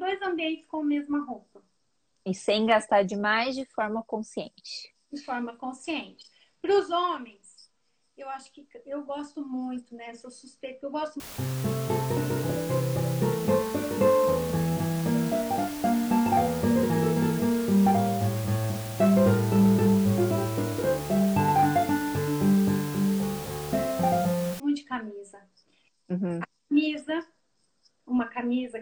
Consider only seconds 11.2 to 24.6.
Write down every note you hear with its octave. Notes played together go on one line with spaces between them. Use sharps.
C3
A3
C3 A4
A#4
D4
A#4
E3
D5
C3 C5
E3 D5
A3 A#4
A3 C5
D4 D5
A#4
A3 C5
E2
E3
E3
A#3 D5
D4 E5
G5
D4 F5
A#3 F5
A#3 A5
A5
G5
E2 F5
A#3 D5
C5
A#4
E3
A#4
A4
A#3
A4
A#3
G3
G5
A2 F5
A2
A2
A2
G3 E5
C5
A2 A#4
G3 A4
G3 A4
A2
F4
E4
G4
D4 A#4
A#4
D2 C5
G3 E5
D3 A5
A5
G5
D4
F5
D4
D3
G3
D3
G3
D2
D2
C4 E5
F3 G5
F5
F3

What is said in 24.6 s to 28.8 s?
muito de camisa. Uhum. camisa, uma camisa